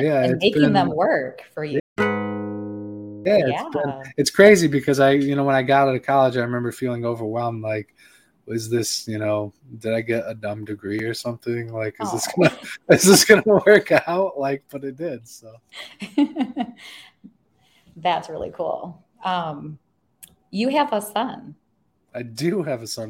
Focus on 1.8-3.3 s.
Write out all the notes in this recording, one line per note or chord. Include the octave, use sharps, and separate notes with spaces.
G#2 B4 F#5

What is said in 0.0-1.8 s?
Yeah. And, and making been, them work for you.